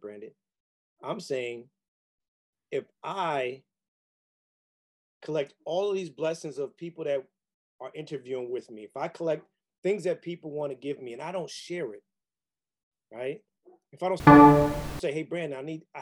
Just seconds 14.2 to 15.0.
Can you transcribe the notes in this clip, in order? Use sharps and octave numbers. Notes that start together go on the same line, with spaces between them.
D3 D4